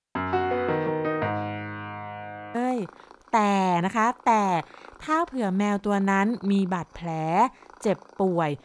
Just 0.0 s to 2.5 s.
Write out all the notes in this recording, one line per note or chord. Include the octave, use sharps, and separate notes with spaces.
F#2
F#4
B3
D#3
D#3
D#4
G#2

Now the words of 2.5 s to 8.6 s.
ยแต่นะคะ แต่ถ้าเผื่อแมวตัวนั้นมีบาดแผลเจ็บป่วย